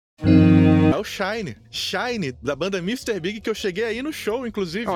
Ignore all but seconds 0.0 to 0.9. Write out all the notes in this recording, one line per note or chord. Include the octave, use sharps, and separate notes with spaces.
G2 D#3 F3 C4 D#4